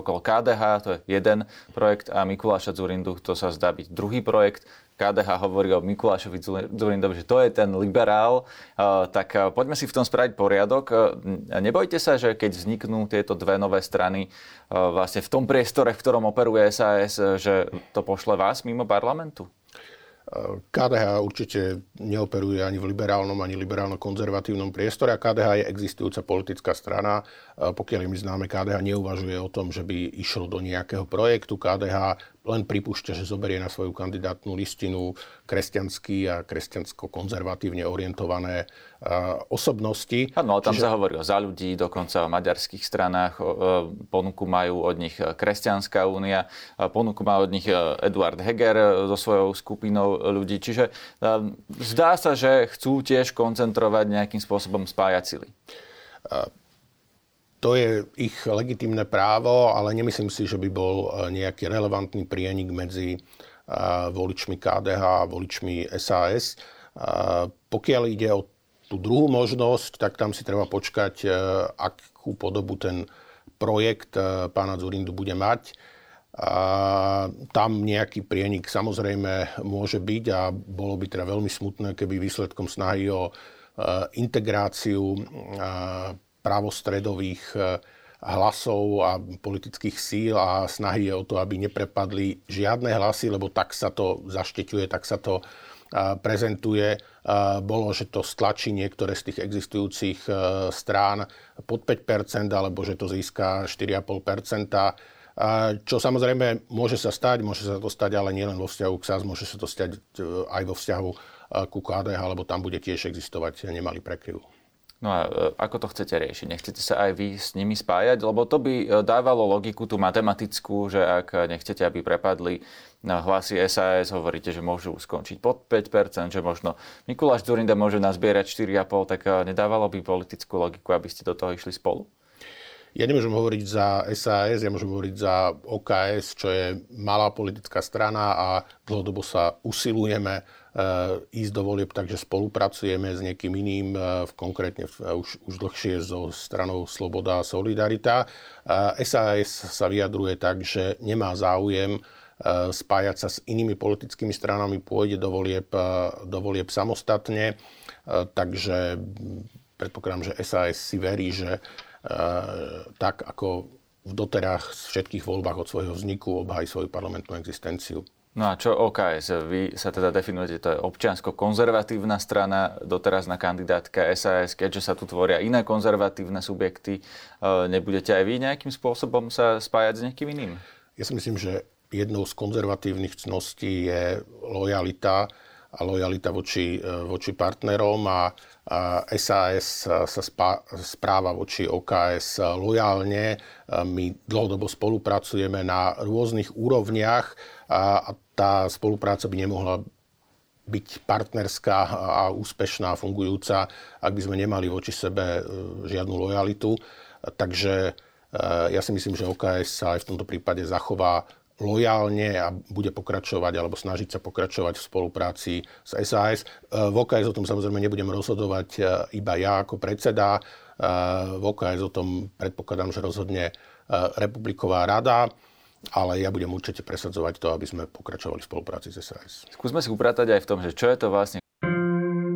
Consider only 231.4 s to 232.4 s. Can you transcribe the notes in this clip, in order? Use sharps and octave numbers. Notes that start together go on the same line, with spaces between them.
F3